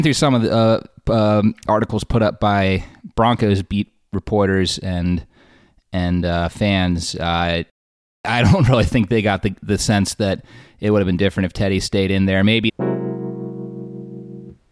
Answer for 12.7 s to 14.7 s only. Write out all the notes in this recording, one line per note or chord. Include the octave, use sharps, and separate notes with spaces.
C3 F#3 G#3 E4 F#4 A#4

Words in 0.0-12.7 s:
through some of the uh, um, articles put up by Broncos beat reporters and and uh, fans, uh, I don't really think they got the the sense that it would have been different if Teddy stayed in there. Maybe